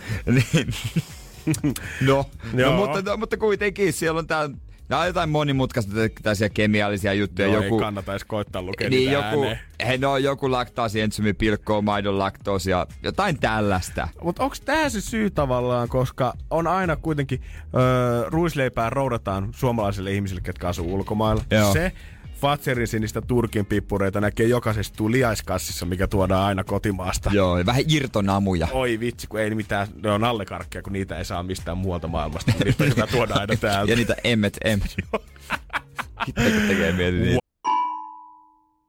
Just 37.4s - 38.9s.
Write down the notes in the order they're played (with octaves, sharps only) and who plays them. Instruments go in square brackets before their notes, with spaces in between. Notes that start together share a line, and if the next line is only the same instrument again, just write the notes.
[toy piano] D#4 G#5 A5 B5 C6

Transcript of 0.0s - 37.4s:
niin. no, no, mutta, no, mutta kuitenkin siellä on tää, on jotain monimutkaista tällaisia kemiallisia juttuja. Joo, joku, ei kannata edes koittaa lukea niin joku, he, no, joku laktaasientsyymi pilkkoo maidon laktoosia, jotain tällaista. Mutta onko tämä se syy tavallaan, koska on aina kuitenkin öö, ruisleipää roudataan suomalaisille ihmisille, ketkä asuu ulkomailla. Joo. Se Fatserin sinistä Turkin pippureita näkee jokaisesta liaiskassissa, mikä tuodaan aina kotimaasta. Joo, vähän irtonamuja. Oi vitsi, kun ei mitään, ne on allekarkkeja, kun niitä ei saa mistään muualta maailmasta. Niitä on hyvä tuoda aina täältä. Ja niitä emmet emmet. Tekee niitä.